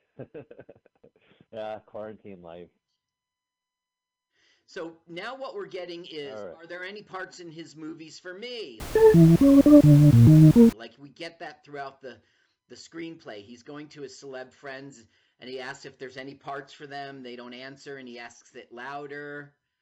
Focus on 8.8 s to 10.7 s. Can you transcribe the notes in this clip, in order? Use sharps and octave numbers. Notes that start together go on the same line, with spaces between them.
A4
E3
C#4
D4
D3
A#2
D#3
A#3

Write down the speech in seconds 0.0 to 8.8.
uh, quarantine life. So now what we're getting is right. are there any parts in his movies for me?